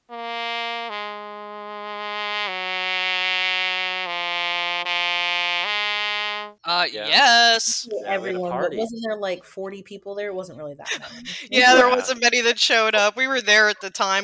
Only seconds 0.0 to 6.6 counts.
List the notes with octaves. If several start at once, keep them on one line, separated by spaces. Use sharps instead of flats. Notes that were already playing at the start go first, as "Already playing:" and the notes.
A#3
G#3
F#3
F3
F3
G#3